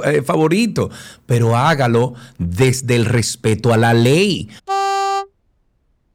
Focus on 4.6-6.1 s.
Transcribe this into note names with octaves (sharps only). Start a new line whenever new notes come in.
G4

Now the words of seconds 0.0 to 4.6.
eh, favorito, pero hágalo desde el respeto a la ley.